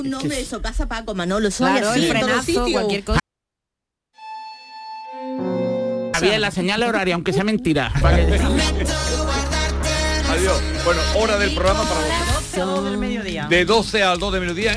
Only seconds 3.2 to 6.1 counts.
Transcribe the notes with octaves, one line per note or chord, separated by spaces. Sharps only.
A5
C4 C5
A#2 F#3 C5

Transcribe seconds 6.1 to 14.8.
Javier, la señal horaria, aunque sea mentira. que- Adiós. Bueno, hora del programa para vosotros. del mediodía. De 12 al 2 de mediodía.